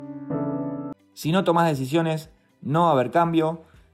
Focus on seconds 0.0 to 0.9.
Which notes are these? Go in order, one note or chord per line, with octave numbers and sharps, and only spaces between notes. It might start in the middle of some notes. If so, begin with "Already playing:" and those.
Already playing: C#3 D4
C#3 E3 B3 D4 A4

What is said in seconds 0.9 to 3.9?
si no tomas decisiones, no va a haber cambio.